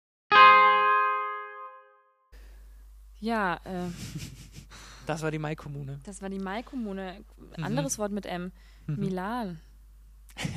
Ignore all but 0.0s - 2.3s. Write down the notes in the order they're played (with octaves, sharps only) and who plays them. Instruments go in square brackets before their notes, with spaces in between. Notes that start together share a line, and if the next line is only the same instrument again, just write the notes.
[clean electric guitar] G#4 C5